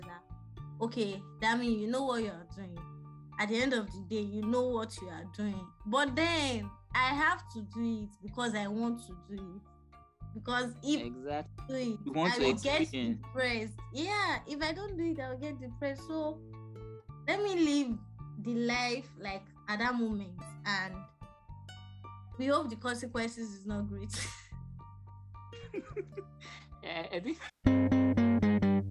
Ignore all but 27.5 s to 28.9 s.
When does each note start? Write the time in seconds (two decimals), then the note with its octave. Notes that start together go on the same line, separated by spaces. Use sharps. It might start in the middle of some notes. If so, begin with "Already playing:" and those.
27.66 G2 C4
27.92 C4
28.17 A#3
28.42 G#3
28.62 G3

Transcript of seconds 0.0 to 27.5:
that okay that means you know what you are doing. At the end of the day you know what you are doing. But then i have to do it because i want to do it. Because if Exactly. Do it You want i to will get depressed. Yeah if i don't do it i'll get depressed. So let me live the life like at that moment. And we hope the consequences is not great I I think